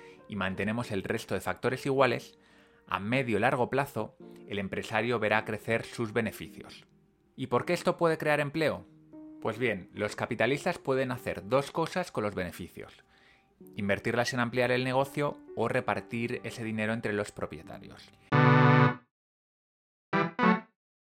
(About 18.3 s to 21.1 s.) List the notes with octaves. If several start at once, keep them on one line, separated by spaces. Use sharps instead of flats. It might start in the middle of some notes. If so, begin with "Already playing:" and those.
B2 D3
E3 G3
B3
F#3 A3